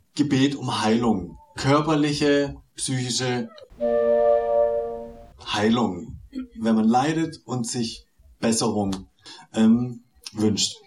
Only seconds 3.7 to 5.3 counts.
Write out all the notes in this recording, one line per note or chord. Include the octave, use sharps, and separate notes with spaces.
A#3 D5